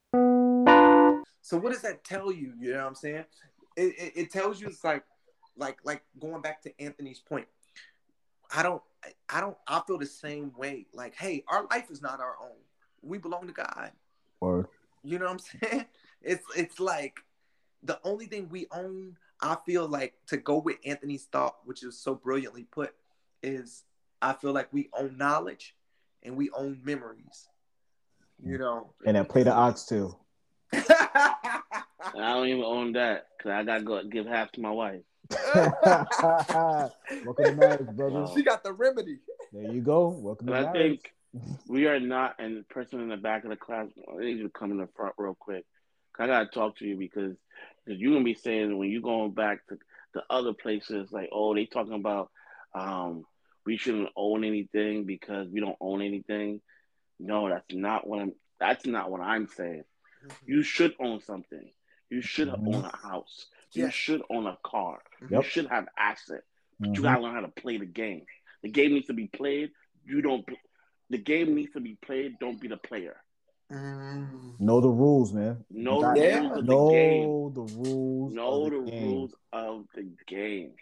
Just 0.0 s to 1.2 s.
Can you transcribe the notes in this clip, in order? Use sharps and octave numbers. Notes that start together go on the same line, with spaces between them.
B3
D4 F4 B4 D5 A#5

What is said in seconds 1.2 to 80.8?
So what does that tell you? You know what I'm saying? It, it, it tells you it's like, like, like going back to Anthony's point. I don't, I don't, I feel the same way. Like, hey, our life is not our own. We belong to God. Or You know what I'm saying? It's, it's like the only thing we own. I feel like to go with Anthony's thought, which is so brilliantly put, is I feel like we own knowledge and we own memories. You know. and I play the oxtail. too. I don't even own that because I gotta go give half to my wife. Welcome to marriage, brother. She got the remedy. There you go. Welcome to I marriage. think we are not, and the person in the back of the class, I need you to come in the front real quick. I gotta talk to you because because you're gonna be saying when you going back to the other places, like oh they talking about um we shouldn't own anything because we don't own anything. No, that's not what I'm. That's not what I'm saying. You should own something. You should Mhm. own a house. You should own a car. Yep. You should have asset. But you Mhm. gotta learn how to play the game. The game needs to be played. You don't. The game needs to be played. Don't be the player. Mm. Know the rules, man. Know the rules of the game. Know the rules. Know of the the game. rules of the game.